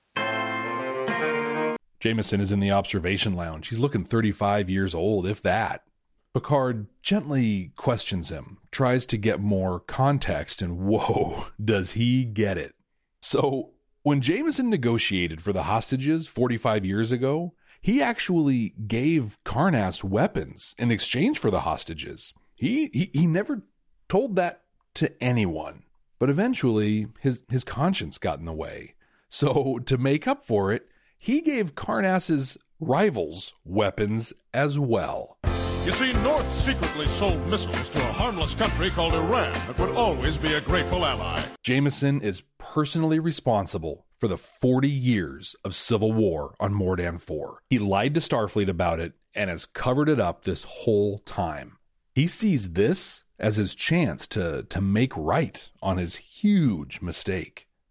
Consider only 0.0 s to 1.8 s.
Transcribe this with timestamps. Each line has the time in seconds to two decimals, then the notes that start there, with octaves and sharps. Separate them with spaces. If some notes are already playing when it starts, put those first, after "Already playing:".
0.17 A2 C4 F4 A4 C5
0.63 A#2
0.78 C3
0.94 C3
1.08 F3 A#3 F4 A#4
1.20 D#3
1.31 D3
1.43 D3
1.53 D#3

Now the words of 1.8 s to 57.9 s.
Jameson is in the observation lounge. He's looking 35 years old, if that. Picard gently questions him, tries to get more context, and whoa, does he get it. So, when Jameson negotiated for the hostages 45 years ago, he actually gave Karnas weapons in exchange for the hostages. He, he, he never told that to anyone. But eventually, his, his conscience got in the way. So, to make up for it, he gave Karnas's rivals weapons as well. You see, North secretly sold missiles to a harmless country called Iran that would always be a grateful ally. Jameson is personally responsible for the 40 years of civil war on Mordan 4. He lied to Starfleet about it and has covered it up this whole time. He sees this as his chance to, to make right on his huge mistake.